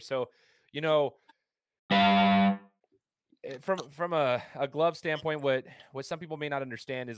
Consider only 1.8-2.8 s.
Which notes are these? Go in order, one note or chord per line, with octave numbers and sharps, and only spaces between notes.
G3 B4 F5